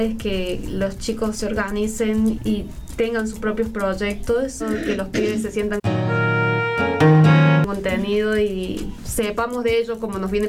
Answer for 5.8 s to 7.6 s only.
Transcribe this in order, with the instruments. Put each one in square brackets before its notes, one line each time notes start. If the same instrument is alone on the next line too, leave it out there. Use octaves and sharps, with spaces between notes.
[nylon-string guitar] A#2 D#3 F#3
[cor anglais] A#4
[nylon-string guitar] F2 A#3 C#4
[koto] D#3 [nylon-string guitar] F3
[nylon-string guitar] F3 F#3 A#3 [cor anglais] C#4